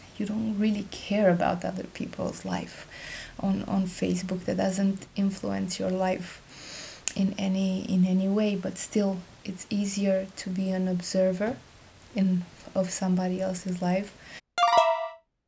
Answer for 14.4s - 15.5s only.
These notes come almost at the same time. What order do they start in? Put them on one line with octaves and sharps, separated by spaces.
F5 D6 A#5 B5 E5